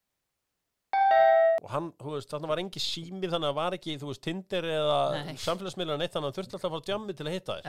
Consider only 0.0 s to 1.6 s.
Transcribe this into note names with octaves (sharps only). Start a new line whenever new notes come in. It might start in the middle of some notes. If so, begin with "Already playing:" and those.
G5
E5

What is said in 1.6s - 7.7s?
Og hann, þú veist, þarna var engi sími þannig að það var ekki, þú veist, Tinder eða samfélagsmiðlar neitt þannig að hann þurfti alltaf að fara á djammi til að hitta þér.